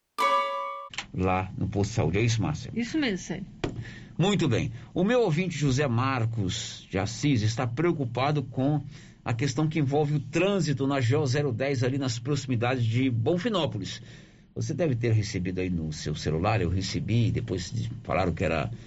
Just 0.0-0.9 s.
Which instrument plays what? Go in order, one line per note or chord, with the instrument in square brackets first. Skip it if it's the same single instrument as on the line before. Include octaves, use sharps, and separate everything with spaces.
[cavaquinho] C#5 B5 D6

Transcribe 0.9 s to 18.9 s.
lá no posto de saúde. É isso, Márcia? Isso mesmo, Sérgio. Muito bem. O meu ouvinte José Marcos de Assis está preocupado com a questão que envolve o trânsito na GO 010 ali nas proximidades de Bonfinópolis. Você deve ter recebido aí no seu celular, eu recebi, depois falaram que era